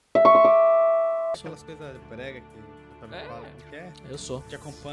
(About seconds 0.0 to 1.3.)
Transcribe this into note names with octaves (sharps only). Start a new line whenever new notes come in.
E5
C#6
C6
D6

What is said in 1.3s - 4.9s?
sou- aquelas coisas brega que também É. fala que quer. Eu sou. Te acompanha.